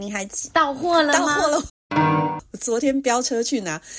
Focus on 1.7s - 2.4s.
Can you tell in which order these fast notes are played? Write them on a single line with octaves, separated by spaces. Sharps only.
G2 D#3 B3